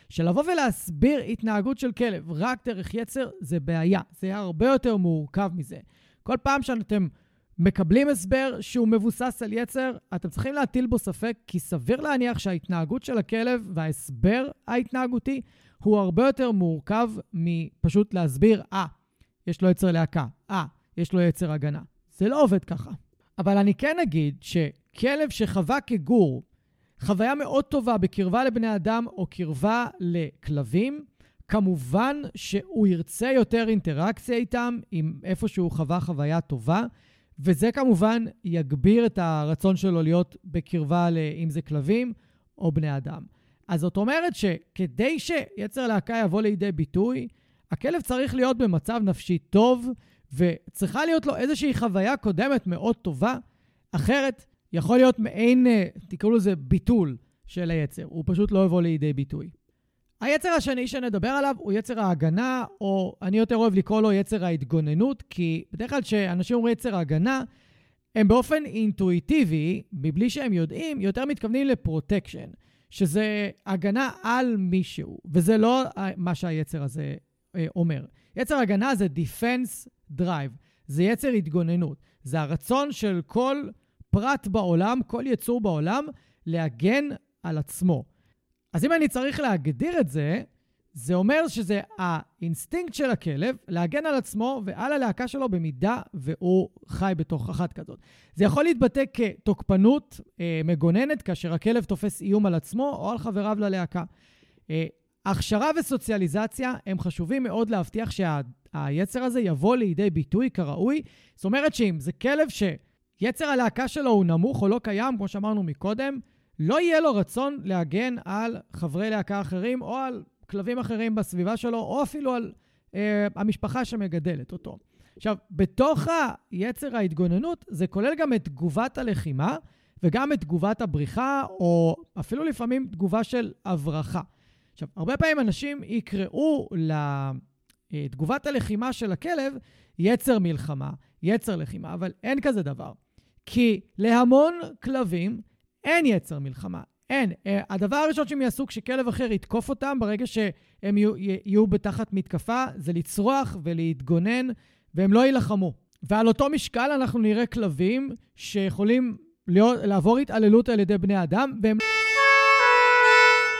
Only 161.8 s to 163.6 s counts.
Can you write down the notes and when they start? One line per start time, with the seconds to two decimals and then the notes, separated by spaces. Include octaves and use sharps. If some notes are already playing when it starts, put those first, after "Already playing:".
Already playing: A4
162.17 C#5
162.60 B4
163.02 A4